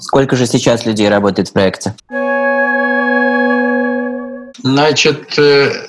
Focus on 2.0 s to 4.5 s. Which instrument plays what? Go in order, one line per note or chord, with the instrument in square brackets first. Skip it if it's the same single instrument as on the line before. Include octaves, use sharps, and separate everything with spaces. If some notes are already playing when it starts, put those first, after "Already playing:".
[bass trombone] B3 [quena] C#5 [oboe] G#5